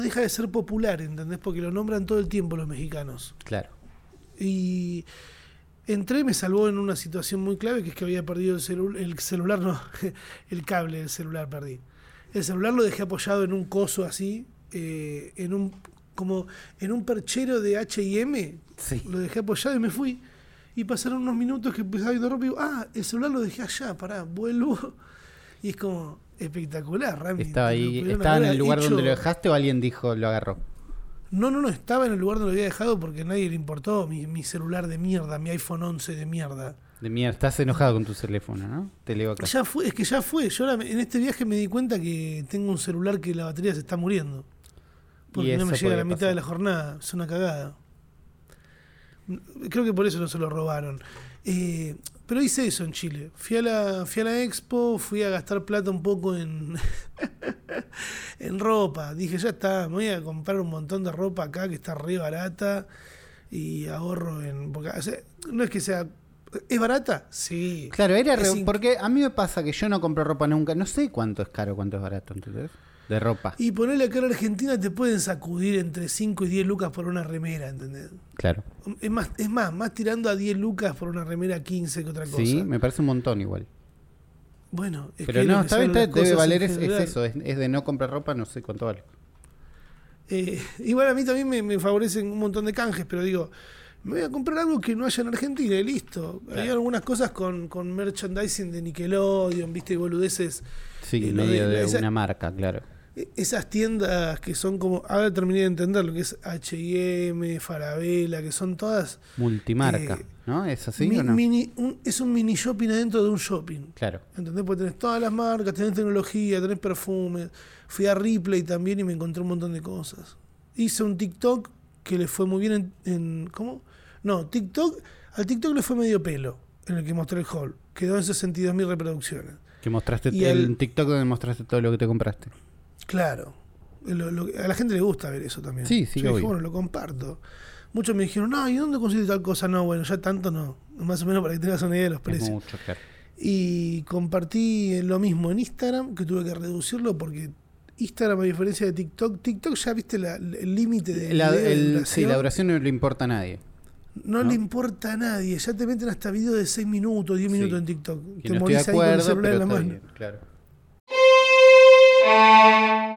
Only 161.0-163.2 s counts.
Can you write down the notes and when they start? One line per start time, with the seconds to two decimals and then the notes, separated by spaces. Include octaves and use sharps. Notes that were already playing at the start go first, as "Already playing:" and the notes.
161.13 C5
162.24 A3